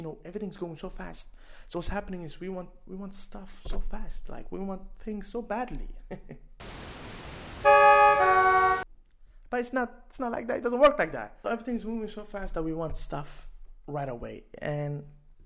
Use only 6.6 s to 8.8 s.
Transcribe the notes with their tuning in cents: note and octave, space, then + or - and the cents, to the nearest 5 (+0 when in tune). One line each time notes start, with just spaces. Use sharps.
G#4 -5 D5 -45 G#5 +5
F#4 +30 A#4 +0 F#5 +0